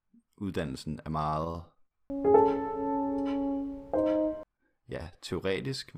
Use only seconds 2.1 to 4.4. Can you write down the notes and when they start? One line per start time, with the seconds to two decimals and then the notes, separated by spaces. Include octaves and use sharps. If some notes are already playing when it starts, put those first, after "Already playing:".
Already playing: C#4
2.24 G#4
2.34 A4
2.74 C#4
3.93 D#4 C5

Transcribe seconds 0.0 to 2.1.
uddannelsen er meget